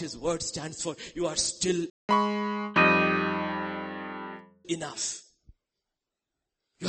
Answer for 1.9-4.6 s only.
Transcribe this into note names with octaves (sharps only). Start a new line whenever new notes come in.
G#3 B5 C#6
F2 G3 D#4 G4 D#5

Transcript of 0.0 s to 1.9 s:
His word stands for. You are still